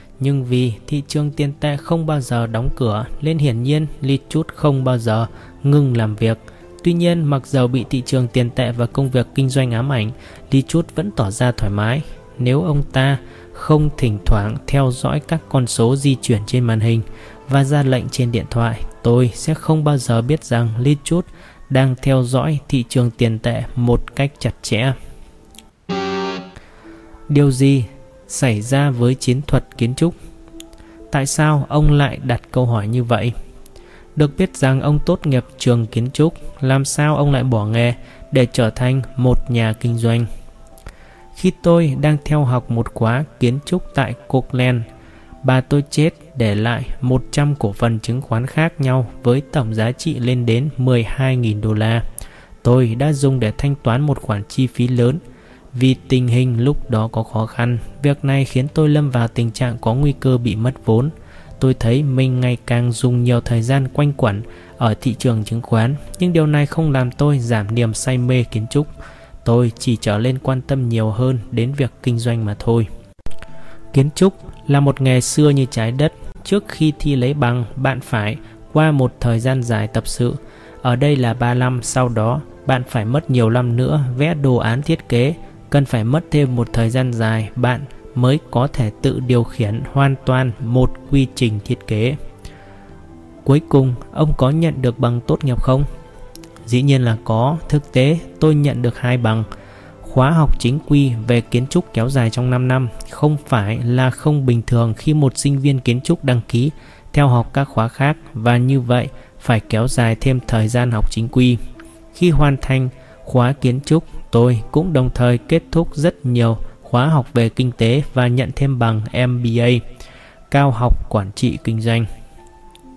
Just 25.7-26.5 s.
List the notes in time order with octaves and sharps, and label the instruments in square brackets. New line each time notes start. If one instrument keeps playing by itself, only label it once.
[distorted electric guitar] F#3 C#4 [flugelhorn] G4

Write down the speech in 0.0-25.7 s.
nhưng vì thị trường tiền tệ không bao giờ đóng cửa nên hiển nhiên Lichut không bao giờ ngừng làm việc. Tuy nhiên, mặc dầu bị thị trường tiền tệ và công việc kinh doanh ám ảnh, Lichut vẫn tỏ ra thoải mái. Nếu ông ta không thỉnh thoảng theo dõi các con số di chuyển trên màn hình và ra lệnh trên điện thoại, tôi sẽ không bao giờ biết rằng Lichut đang theo dõi thị trường tiền tệ một cách chặt chẽ.